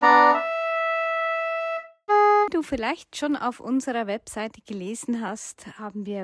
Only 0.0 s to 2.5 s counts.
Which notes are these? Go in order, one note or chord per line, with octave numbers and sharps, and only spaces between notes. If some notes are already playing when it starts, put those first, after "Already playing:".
B3 D4 D5 A#5
E5
G#4